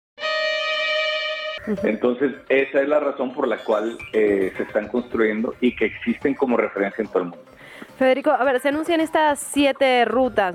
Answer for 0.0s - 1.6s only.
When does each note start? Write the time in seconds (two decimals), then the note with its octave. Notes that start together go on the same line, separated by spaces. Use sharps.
0.20 D5 D#5